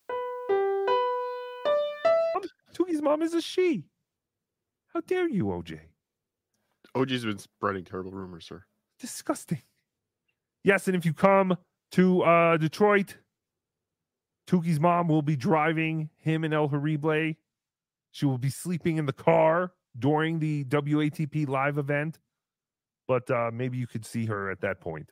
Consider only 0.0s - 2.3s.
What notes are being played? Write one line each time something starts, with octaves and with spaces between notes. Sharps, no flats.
B4
G4
B4
D5
E5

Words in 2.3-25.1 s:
up. Tookie's mom is a she. How dare you, OJ? OJ's been spreading terrible rumors, sir. disgusting. Yes, and if you come to uh Detroit, Tookie's mom will be driving him and El Horrible. She will be sleeping in the car during the WATP live event. But uh maybe you could see her at that point.